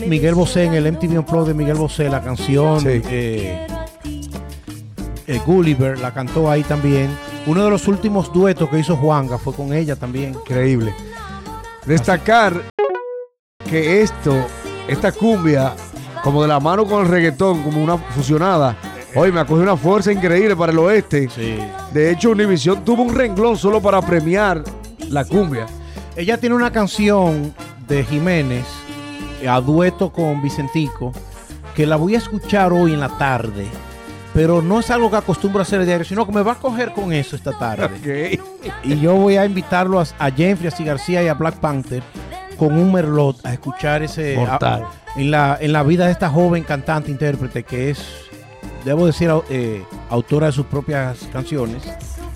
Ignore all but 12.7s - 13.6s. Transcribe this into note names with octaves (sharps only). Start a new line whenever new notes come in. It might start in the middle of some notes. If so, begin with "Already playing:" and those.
G#4
C#5
F#4
B4